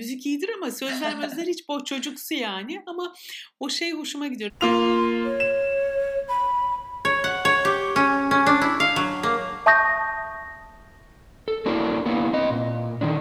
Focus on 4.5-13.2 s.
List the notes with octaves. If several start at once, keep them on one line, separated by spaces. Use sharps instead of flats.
A#3 F4 C6 F7
C#5
E7
B5
C#5
F#5
C#5
G4
C#4
C#4
D4
E4
F5
F#3
A#3
E5 A5 C#6 D#6 G6 A#6
A4
A#3 D4 E4 F#4 A#4
A#3 B3 E4
C4 D#5
A#2
D3 D#3 G#3 D4